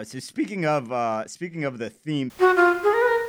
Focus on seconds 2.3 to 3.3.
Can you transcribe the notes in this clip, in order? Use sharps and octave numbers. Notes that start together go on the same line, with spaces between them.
F#4
F4
G#4
A#4
B4
A#4